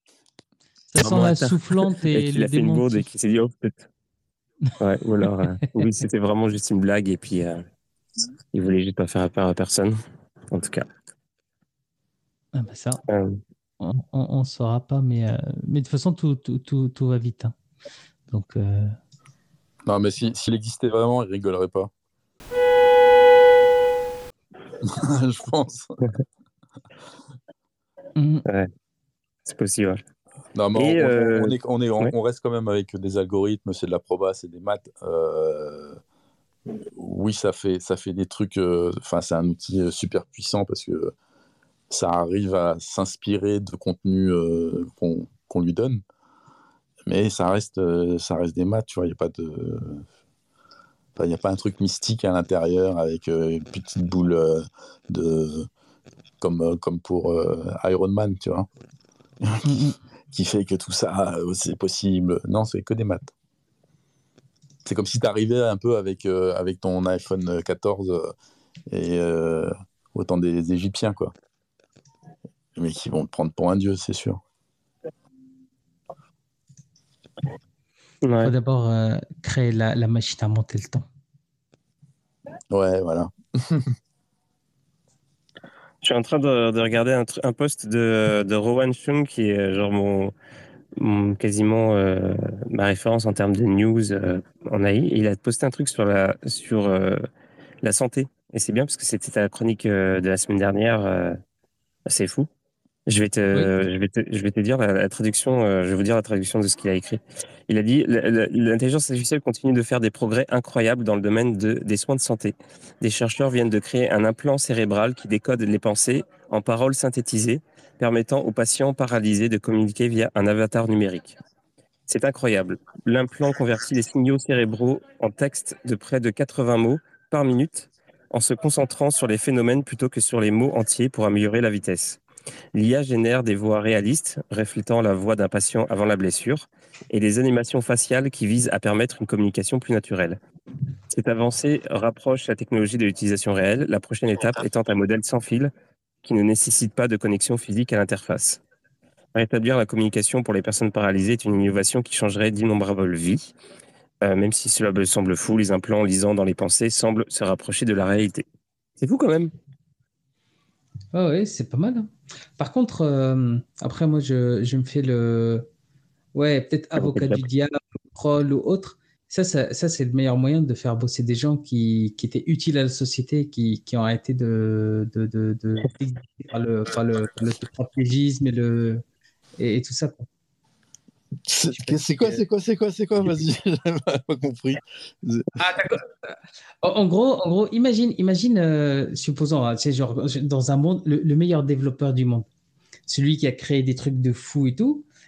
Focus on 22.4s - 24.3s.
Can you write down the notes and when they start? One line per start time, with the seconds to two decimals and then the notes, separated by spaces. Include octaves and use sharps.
22.53 B4 G#5